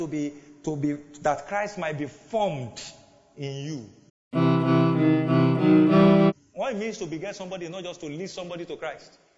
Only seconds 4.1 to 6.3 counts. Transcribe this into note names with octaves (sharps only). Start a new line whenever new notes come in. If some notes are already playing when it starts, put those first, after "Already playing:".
C3 E3
C3 E3
D#3
C3 E3
D#3 F#3
E3 G3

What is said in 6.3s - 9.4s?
What it means to beget somebody is not just to lead somebody to Christ.